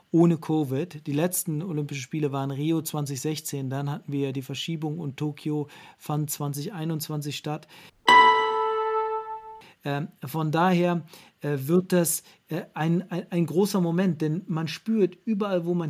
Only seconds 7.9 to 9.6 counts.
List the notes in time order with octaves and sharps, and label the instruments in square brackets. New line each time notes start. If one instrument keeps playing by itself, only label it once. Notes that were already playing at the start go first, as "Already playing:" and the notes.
[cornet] A4 [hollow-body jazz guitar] B5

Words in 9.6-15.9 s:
Ähm, von daher äh, wird das äh, ein, ein, ein, großer Moment, denn man spürt überall, wo man